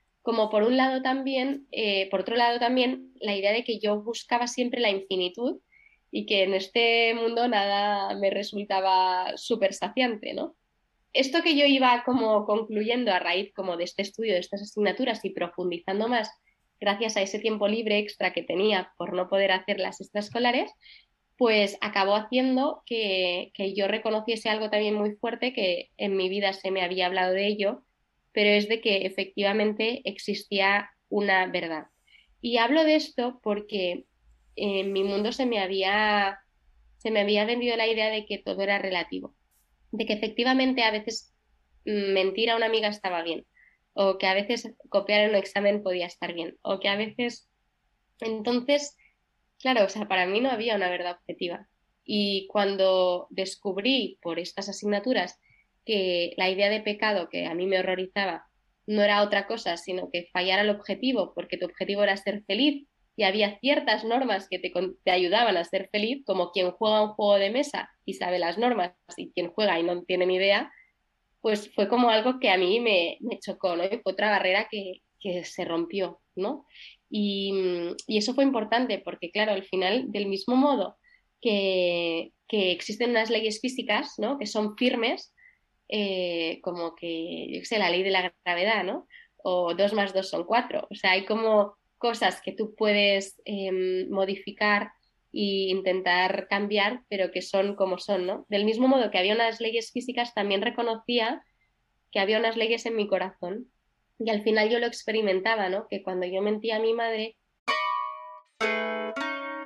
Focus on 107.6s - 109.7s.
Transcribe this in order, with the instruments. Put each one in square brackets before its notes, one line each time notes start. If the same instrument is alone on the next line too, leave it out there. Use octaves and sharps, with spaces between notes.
[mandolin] D#5 B5 C#6 D6
A3 D#4 G#4 B4
C#4 D#4